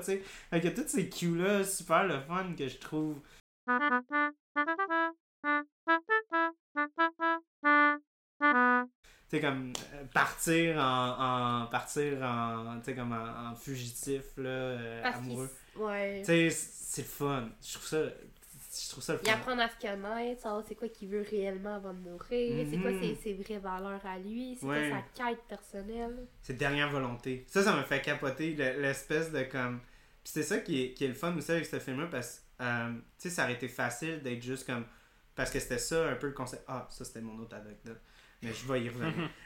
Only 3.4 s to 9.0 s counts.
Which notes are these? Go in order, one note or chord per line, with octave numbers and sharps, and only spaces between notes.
B3
D4
B3
D4
D4
E4
G4
E4
D4
E4
A4
E4
D4
E4
E4
D4
D4
B3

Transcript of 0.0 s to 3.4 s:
sais. Fait que toutes ces cues-là, super le fun que je trouve.